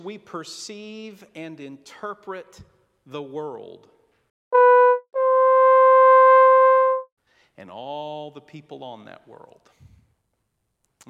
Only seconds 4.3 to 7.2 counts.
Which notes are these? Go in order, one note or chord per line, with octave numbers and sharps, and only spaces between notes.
B4
C5